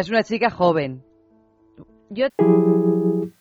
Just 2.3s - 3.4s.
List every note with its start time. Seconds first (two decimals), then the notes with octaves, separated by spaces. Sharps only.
2.39 F3 F#3 E4 G4 G#4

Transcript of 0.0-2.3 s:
es una chica joven. Yo